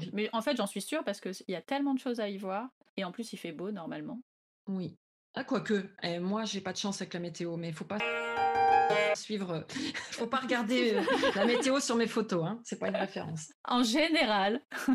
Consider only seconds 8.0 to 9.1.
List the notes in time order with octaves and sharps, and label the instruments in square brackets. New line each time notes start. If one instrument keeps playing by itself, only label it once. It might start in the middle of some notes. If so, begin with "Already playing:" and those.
Already playing: [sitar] A#3 [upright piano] D#5 G#5
[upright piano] G5
G5
G5
G#5
[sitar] G#3